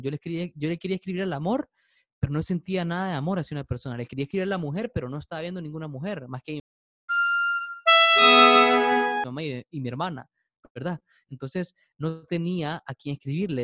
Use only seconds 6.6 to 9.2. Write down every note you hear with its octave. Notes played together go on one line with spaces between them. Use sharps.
F6
E5
B3 G#4 D#6 E6
G#5